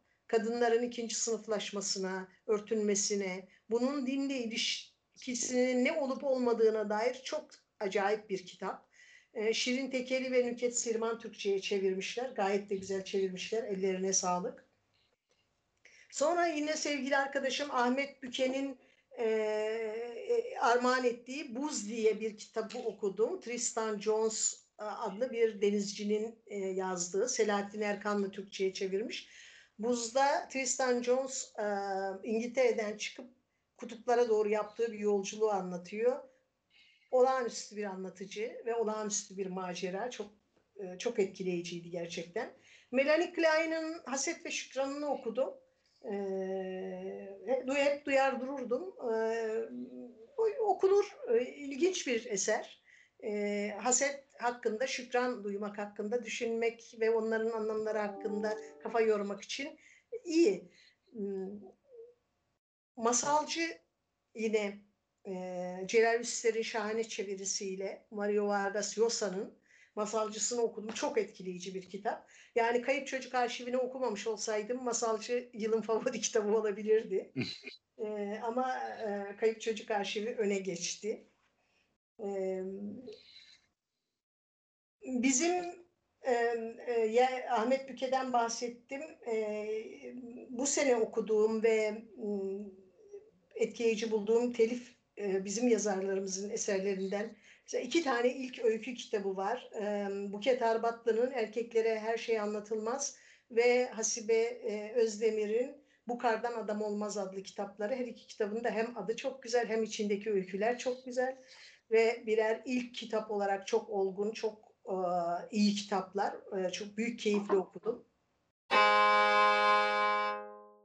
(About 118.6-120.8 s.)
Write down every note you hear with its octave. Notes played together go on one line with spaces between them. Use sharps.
G#3 C5